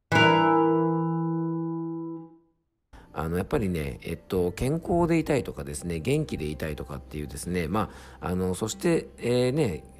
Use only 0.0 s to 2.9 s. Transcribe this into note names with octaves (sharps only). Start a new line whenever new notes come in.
E3 A#4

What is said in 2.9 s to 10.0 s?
あの、やっぱりね、えっと、健康でいたいとかですね、元気でいたいとかっていうですね、まあ、あの、そして、えー、ね、